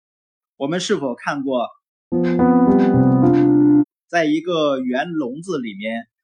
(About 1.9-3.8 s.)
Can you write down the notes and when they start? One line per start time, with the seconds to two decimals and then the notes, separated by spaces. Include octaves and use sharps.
2.12 F3 B3
2.39 B3 C4
2.67 G3
2.94 C3
3.22 D4 F4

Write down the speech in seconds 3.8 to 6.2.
在一个圆笼子里面，